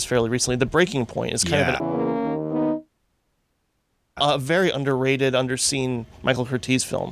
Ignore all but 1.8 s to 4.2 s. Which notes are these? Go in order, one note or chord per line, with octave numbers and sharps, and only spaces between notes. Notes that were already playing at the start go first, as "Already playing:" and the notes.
Already playing: E2 C#3 E3
A#3 C#4
D#2 D#3
B3 D#4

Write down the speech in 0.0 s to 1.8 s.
fairly recently. The Breaking Point is kind Yeah.